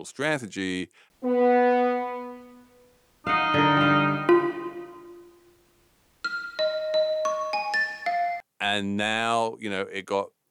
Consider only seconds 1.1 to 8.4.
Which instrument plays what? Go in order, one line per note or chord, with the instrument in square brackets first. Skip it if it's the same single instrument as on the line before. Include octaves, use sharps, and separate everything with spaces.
[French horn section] B3
[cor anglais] D#4 [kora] F5 F#5
[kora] D3 A#4
G3 F5
[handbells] F4
[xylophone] F6
D#5
D#5
C#6
G#5
A6
F5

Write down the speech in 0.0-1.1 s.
strategy.